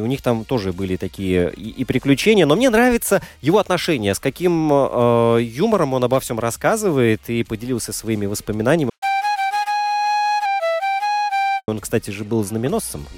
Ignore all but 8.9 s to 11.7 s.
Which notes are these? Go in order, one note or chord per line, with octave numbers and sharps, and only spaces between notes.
G5
G#5
G5
G#5
G#5
G#5
G5
E5
G5
G#5
G5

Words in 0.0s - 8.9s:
У них там тоже были такие и, и приключения, но мне нравится его отношение, с каким э, юмором он обо всем рассказывает и поделился своими воспоминаниями.